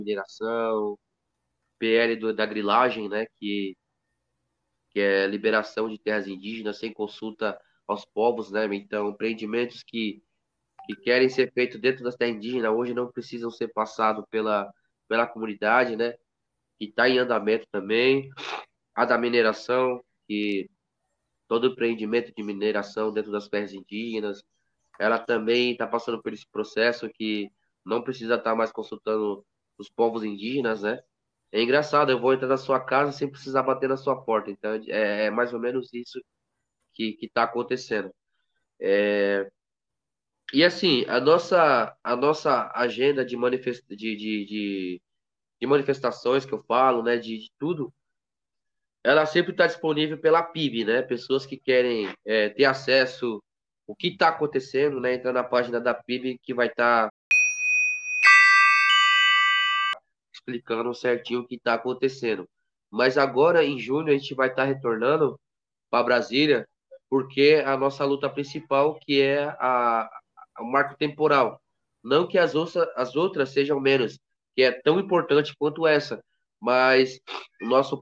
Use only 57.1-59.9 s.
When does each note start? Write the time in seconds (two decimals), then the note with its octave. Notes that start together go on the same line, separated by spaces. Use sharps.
57.31 D#7
58.23 D6 G6 B6 C#7 E7
58.90 F#7